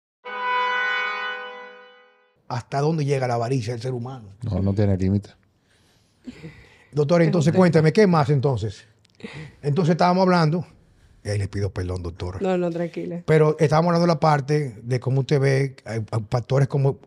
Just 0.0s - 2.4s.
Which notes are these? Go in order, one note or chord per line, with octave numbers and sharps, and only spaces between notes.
G3 G#3 B3 B4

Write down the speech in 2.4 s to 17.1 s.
¿hasta dónde llega la avaricia del ser humano? No, no tiene límite. Doctora, entonces cuéntame, ¿qué más entonces? Entonces estábamos hablando, y ahí le pido perdón, doctora. No, no, tranquila. Pero estábamos hablando de la parte de cómo usted ve factores como,